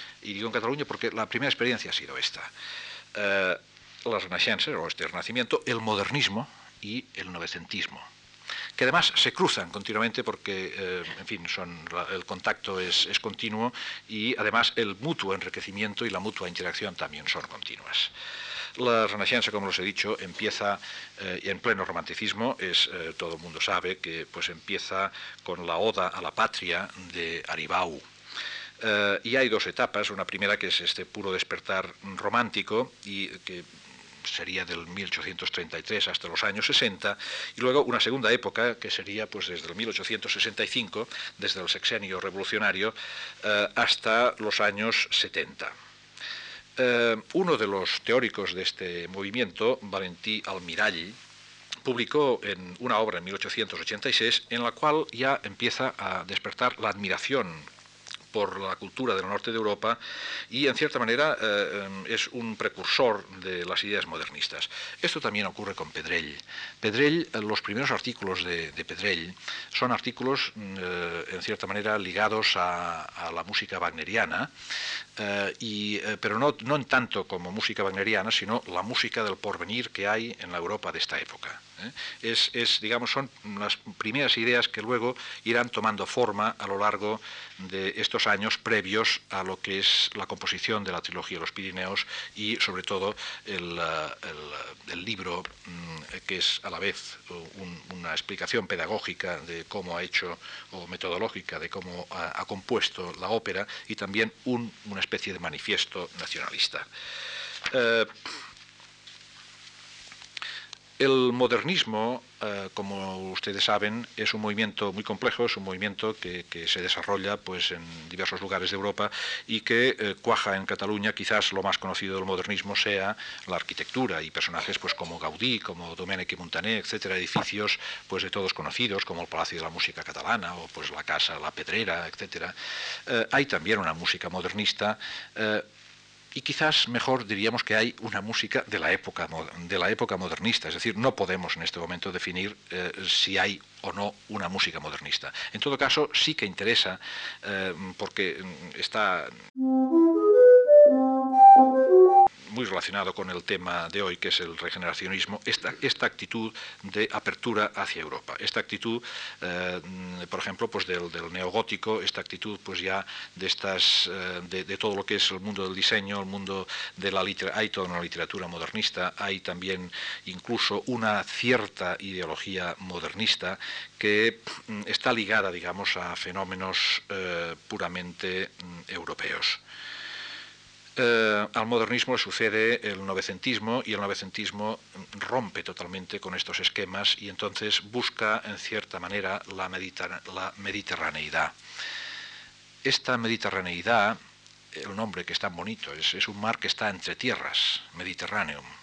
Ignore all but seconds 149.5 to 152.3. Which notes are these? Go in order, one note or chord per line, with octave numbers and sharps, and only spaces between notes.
C4
E4
G#4
B4
D5
C4
G5
C4
C5
F#4
G5